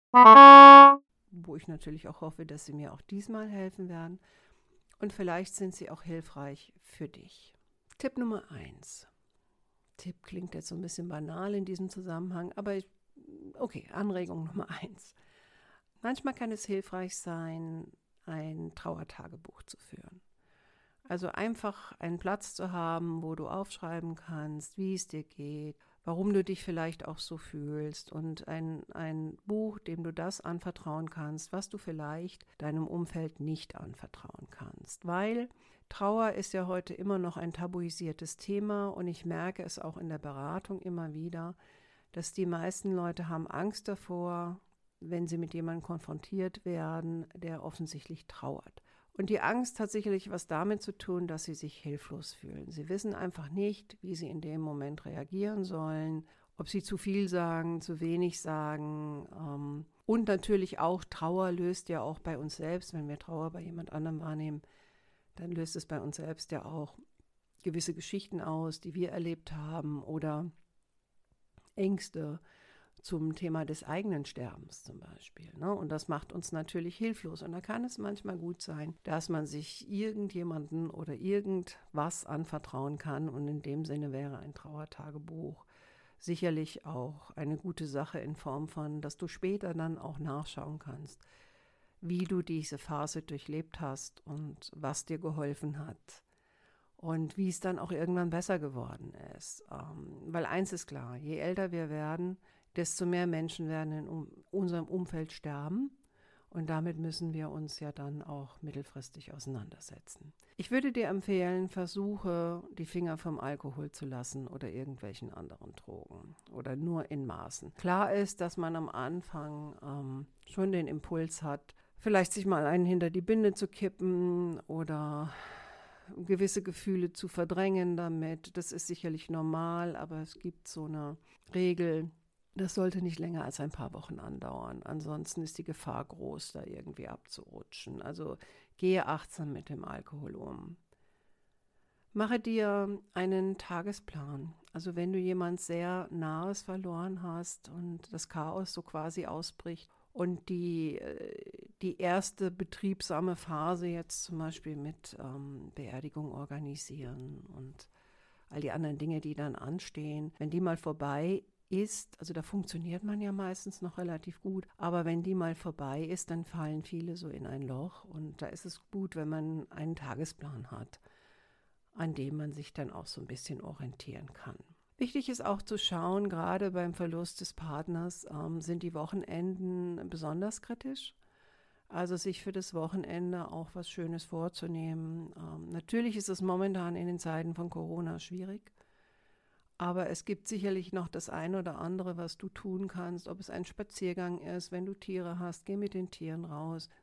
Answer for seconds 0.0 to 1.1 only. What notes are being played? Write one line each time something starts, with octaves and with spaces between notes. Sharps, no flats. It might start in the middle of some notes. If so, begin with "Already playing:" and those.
B3
A3
C#4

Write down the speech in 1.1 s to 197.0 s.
wo ich natürlich auch hoffe, dass sie mir auch diesmal helfen werden. Und vielleicht sind sie auch hilfreich für dich. Tipp Nummer eins. Tipp klingt jetzt so ein bisschen banal in diesem Zusammenhang, aber okay, Anregung Nummer eins. Manchmal kann es hilfreich sein, ein Trauertagebuch zu führen. Also einfach einen Platz zu haben, wo du aufschreiben kannst, wie es dir geht, warum du dich vielleicht auch so fühlst und ein, ein Buch, dem du das anvertrauen kannst, was du vielleicht deinem Umfeld nicht anvertrauen kannst. Weil Trauer ist ja heute immer noch ein tabuisiertes Thema und ich merke es auch in der Beratung immer wieder, dass die meisten Leute haben Angst davor, wenn sie mit jemandem konfrontiert werden, der offensichtlich trauert. Und die Angst hat sicherlich was damit zu tun, dass sie sich hilflos fühlen. Sie wissen einfach nicht, wie sie in dem Moment reagieren sollen, ob sie zu viel sagen, zu wenig sagen. Ähm, und natürlich auch Trauer löst ja auch bei uns selbst, wenn wir Trauer bei jemand anderem wahrnehmen, dann löst es bei uns selbst ja auch gewisse Geschichten aus, die wir erlebt haben oder Ängste zum Thema des eigenen Sterbens zum Beispiel. Ne? Und das macht uns natürlich hilflos. Und da kann es manchmal gut sein, dass man sich irgendjemanden oder irgendwas anvertrauen kann. Und in dem Sinne wäre ein Trauertagebuch sicherlich auch eine gute Sache in Form von, dass du später dann auch nachschauen kannst, wie du diese Phase durchlebt hast und was dir geholfen hat und wie es dann auch irgendwann besser geworden ist. Ähm, weil eins ist klar, je älter wir werden, desto mehr Menschen werden in um, unserem Umfeld sterben. Und damit müssen wir uns ja dann auch mittelfristig auseinandersetzen. Ich würde dir empfehlen, versuche die Finger vom Alkohol zu lassen oder irgendwelchen anderen Drogen oder nur in Maßen. Klar ist, dass man am Anfang ähm, schon den Impuls hat, vielleicht sich mal einen hinter die Binde zu kippen oder gewisse Gefühle zu verdrängen damit. Das ist sicherlich normal, aber es gibt so eine Regel, das sollte nicht länger als ein paar Wochen andauern. Ansonsten ist die Gefahr groß, da irgendwie abzurutschen. Also gehe achtsam mit dem Alkohol um. Mache dir einen Tagesplan. Also wenn du jemand sehr Nahes verloren hast und das Chaos so quasi ausbricht und die, äh, die erste betriebsame Phase jetzt zum Beispiel mit ähm, Beerdigung organisieren und all die anderen Dinge, die dann anstehen, wenn die mal vorbei ist, also da funktioniert man ja meistens noch relativ gut, aber wenn die mal vorbei ist, dann fallen viele so in ein Loch und da ist es gut, wenn man einen Tagesplan hat, an dem man sich dann auch so ein bisschen orientieren kann. Wichtig ist auch zu schauen, gerade beim Verlust des Partners ähm, sind die Wochenenden besonders kritisch. Also sich für das Wochenende auch was Schönes vorzunehmen. Ähm, natürlich ist es momentan in den Zeiten von Corona schwierig. Aber es gibt sicherlich noch das eine oder andere, was du tun kannst, ob es ein Spaziergang ist, wenn du Tiere hast, geh mit den Tieren raus.